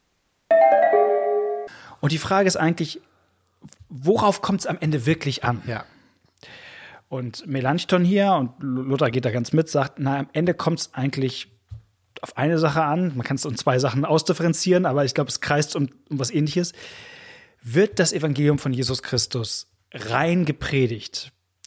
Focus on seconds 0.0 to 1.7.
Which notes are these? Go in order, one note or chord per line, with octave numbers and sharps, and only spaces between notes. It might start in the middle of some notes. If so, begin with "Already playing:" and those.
E5
G5
D5
F5
G#4